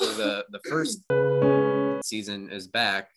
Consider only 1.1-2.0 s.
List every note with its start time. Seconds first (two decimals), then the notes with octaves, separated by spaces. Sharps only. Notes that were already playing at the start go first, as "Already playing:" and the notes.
Already playing: C#3 B4
1.41 G#3 C#4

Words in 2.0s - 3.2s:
season is back.